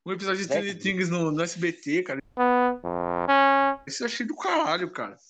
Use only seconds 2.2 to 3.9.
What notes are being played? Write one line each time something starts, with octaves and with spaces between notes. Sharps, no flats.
B3
F2
C#4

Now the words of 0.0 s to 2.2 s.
Um episódio de Stranger é. Things no, no, SBT, cara.